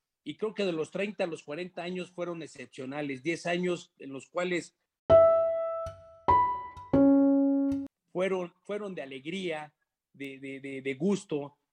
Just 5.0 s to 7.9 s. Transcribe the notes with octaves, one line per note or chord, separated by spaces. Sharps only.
E5
B5
C#4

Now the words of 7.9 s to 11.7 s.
fueron, fueron de alegría, de, de, de gusto,